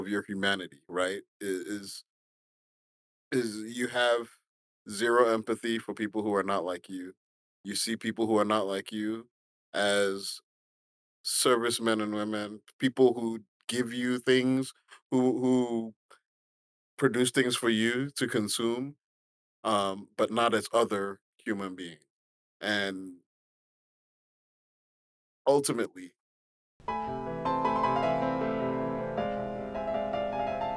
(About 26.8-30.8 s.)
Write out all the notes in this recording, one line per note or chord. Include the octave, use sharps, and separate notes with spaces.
A3 G#5 B5
C3
E3
C4 A5 C6
A3 G#5 B5
C6
C3 G#5 B5
F5
E3 E5 G#5
C4
A3
C3
E3
C4
G#3 D5 F5
C2
C3
C4 E5 G#5
E5
G#3 D5 F5
C2 D5 F5
C3 G#5
F5
E5 G#5
C4
F5 A5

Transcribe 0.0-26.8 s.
of your humanity, right? Is is you have zero empathy for people who are not like you. You see people who are not like you as servicemen and women, people who give you things, who who produce things for you to consume, um, but not as other human beings. And ultimately,